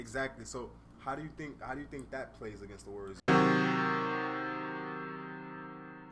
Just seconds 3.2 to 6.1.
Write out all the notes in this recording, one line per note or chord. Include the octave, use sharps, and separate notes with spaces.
C3 D#3 F#3 F#4 G#6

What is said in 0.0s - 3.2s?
Exactly. So how do you think how do you think that plays against the Warriors?